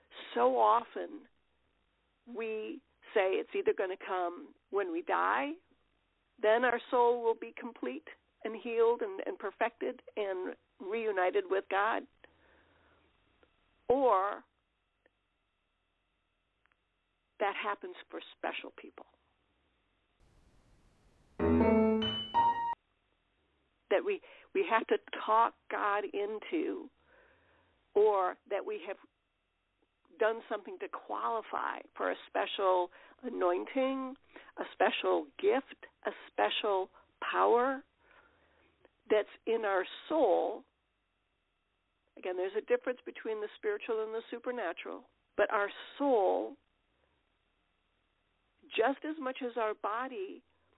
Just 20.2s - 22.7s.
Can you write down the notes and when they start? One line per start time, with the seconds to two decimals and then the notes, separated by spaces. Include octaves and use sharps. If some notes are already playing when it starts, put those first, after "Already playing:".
21.39 E2
21.60 A3
22.02 F#7
22.34 A#5